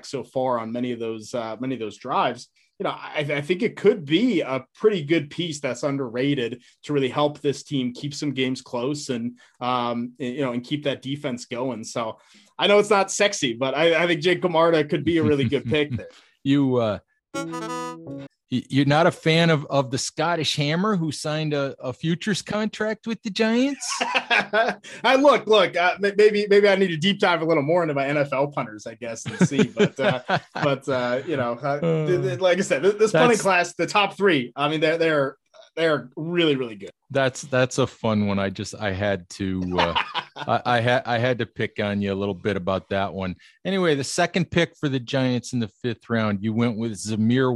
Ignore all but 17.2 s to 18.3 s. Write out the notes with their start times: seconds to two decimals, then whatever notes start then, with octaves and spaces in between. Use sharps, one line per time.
17.34 E3 C#4 E4
17.52 B3
17.61 A3
17.68 B3
18.06 C#3 C#4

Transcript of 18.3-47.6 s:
you're not a fan of, of the Scottish Hammer who signed a, a futures contract with the Giants? I look, look, uh, maybe maybe I need to deep dive a little more into my NFL punters, I guess, and see. But uh, but uh, you know, uh, uh, like I said, this punting class, the top three, I mean, they're they're they're really really good. That's that's a fun one. I just I had to uh, I, I, had I had to pick on you a little bit about that one. Anyway, the second pick for the Giants in the fifth round, you went with Zamir